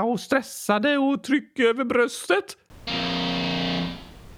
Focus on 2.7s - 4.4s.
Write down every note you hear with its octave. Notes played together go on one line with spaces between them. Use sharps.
F2 A#3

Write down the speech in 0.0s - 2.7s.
och stressade och tryck över bröstet?